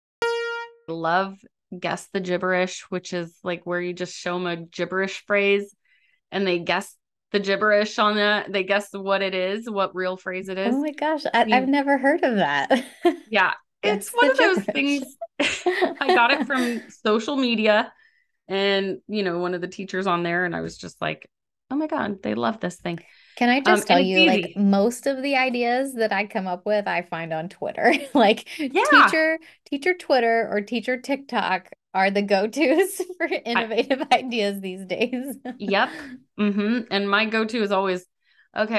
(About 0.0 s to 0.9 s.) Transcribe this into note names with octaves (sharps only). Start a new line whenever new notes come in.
A#4